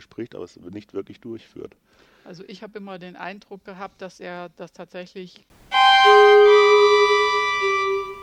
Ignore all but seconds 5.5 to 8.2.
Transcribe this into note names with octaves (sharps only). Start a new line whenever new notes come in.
G5 G#5 C6
G#4
B5 D6
G4